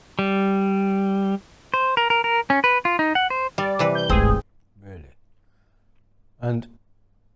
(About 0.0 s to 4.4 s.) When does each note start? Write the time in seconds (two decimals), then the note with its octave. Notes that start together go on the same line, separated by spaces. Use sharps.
0.19 G3
1.74 C5
1.97 A#4
2.10 A#4
2.24 A#4
2.50 C#4
2.64 B4
2.85 F4
2.99 D#4
3.15 F#5
3.30 C5
3.58 G3 D5
3.79 C3 E3 B4
3.95 G6
4.10 D1 G#1 C4 G#4